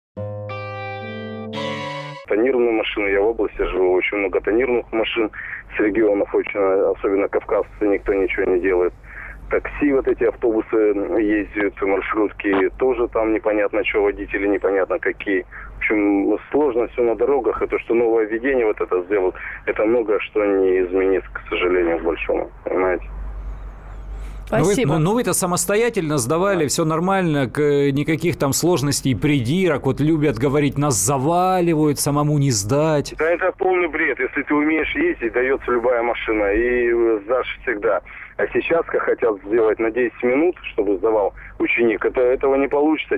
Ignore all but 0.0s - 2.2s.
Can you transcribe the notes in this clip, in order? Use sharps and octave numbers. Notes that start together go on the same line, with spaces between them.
G#2
G4
A3
D3 C5 C#5 B5